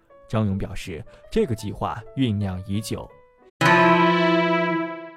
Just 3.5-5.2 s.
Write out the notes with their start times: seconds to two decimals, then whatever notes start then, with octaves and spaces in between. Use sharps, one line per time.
3.61 E3 F3 E4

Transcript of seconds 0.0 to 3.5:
张勇表示，这个计划酝酿已久。